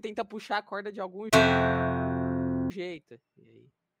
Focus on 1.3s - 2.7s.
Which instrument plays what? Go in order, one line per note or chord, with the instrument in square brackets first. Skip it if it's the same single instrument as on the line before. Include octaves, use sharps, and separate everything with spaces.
[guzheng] F2 C3 F#4 E5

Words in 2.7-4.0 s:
jeito. E aí,